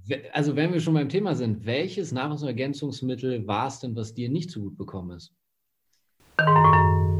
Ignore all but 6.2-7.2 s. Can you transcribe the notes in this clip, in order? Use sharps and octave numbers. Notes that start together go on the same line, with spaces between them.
D#3
G#2
F#2
A2
F#2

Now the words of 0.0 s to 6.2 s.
Also, wenn wir schon beim Thema sind, welches Nahrungsergänzungsmittel war es denn, was dir nicht so gut bekommen ist?